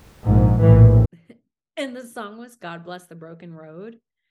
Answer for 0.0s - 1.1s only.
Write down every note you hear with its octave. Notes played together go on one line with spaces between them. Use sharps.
A#1 G#2
A#1 A2 E3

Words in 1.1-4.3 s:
and the song was God Bless the Broken Road.